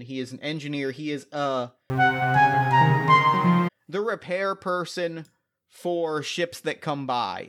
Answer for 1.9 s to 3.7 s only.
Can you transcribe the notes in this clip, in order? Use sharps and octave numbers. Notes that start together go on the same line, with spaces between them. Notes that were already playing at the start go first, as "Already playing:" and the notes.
Already playing: C3
F#5
C3
C#3 G#5
C3
C3 A#5
D#3
C#3
C#3
D#3 C6
F#3
F3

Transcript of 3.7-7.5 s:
the repair person for ships that come by.